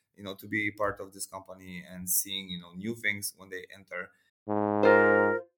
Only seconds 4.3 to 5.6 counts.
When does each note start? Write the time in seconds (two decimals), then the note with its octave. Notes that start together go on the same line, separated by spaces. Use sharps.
4.49 G#2
4.83 F4 A#4 C5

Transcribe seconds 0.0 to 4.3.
You know, to be part of this company and seeing, you know, new things when they enter